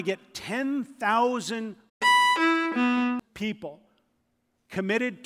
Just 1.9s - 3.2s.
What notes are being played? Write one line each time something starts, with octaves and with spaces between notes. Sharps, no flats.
B5
E4
B3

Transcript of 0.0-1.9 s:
get 10,000